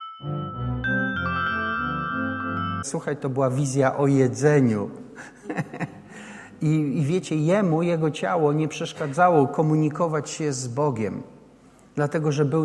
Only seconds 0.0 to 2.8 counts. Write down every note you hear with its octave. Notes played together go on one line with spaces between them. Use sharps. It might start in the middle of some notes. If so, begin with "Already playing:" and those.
Already playing: E6
G2 D3 F3
C2 B2 B3
B2 G3 C4 G6
F2 C3 F3 C4 F6
D6
E6
F2 E3 A3 F6
D2 D3 F3 B3
G2 E3 A3 C4
G2 F3 A3 C4 D6
E6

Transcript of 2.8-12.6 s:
słuchaj, to była wizja o jedzeniu. I, I wiecie, jemu, jego ciało nie przeszkadzało komunikować się z Bogiem, dlatego że był